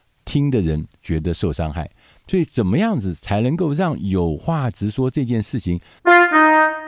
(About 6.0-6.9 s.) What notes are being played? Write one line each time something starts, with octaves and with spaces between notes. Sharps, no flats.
F4
D#4